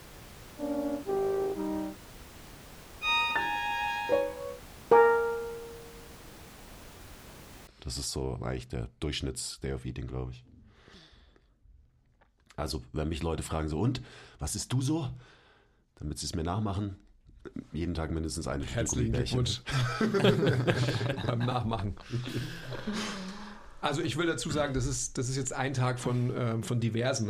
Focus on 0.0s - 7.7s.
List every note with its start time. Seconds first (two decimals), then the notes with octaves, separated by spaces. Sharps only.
0.59 A#3 C#4 D4
1.06 G#1 G4
1.56 G3 D#4
3.03 A#5 D#6
3.36 G#5 A#5 A6
4.09 B4 C#5
4.91 A#4 G#5 D6